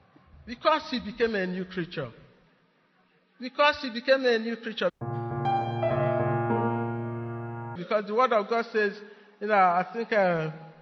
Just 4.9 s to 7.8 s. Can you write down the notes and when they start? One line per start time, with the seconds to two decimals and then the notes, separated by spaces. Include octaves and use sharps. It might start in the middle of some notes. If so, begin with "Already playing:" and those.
5.01 A#2
5.31 A#2
5.45 G5
5.61 A#2
5.83 E5
5.90 A#2 D#5
6.19 A#2
6.50 A#3